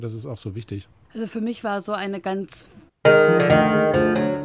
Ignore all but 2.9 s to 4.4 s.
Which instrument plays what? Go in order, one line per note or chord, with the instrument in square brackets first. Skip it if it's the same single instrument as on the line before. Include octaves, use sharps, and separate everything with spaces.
[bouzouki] D#3 [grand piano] G#3
[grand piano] F3
[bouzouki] D3
[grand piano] D2 [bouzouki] D#3
[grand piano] G#3
[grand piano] D2 [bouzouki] F3
[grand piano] D3 [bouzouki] F#3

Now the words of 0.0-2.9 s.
das ist auch so wichtig. Also für mich war so eine ganz